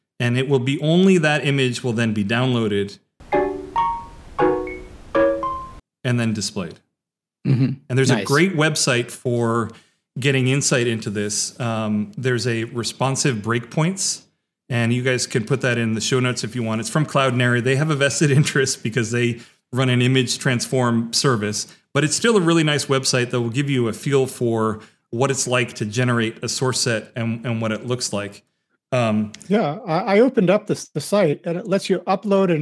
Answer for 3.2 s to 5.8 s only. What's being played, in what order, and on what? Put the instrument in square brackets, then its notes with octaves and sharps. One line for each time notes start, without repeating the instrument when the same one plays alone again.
[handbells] D4 F#4 G4 D5 G#5 C7
A#5 C#6
D#4 F#4 A#4 B4 G#5 C#6
C#7
E4 A#4 C#5 D6
C6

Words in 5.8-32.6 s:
and then displayed. Mhm. And there's a great website for getting insight into this. Um, there's a responsive breakpoints, and you guys can put that in the show notes if you want. It's from Cloudinary. They have a vested interest because they run an image transform service, but it's still a really nice website that will give you a feel for what it's like to generate a source set and, and what it looks like. Um, Yeah, I, I opened up this the site and it lets you upload an